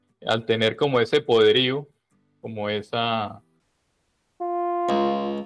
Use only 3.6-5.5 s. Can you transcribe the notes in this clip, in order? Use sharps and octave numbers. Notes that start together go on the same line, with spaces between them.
F4
C#2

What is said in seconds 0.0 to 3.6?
al tener como ese poderío, como esa,